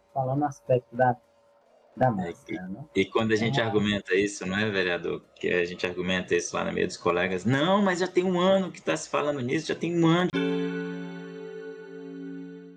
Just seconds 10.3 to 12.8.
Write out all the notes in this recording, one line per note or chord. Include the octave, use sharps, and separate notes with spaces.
F3 C#4 G4 A4 F#6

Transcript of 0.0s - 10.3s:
Falando aspecto da, da máscara, né? E quando a gente argumenta isso, não é, vereador? Que a gente argumenta isso lá no meio dos colegas. Não, mas já tem um ano que está se falando nisso, já tem um ano,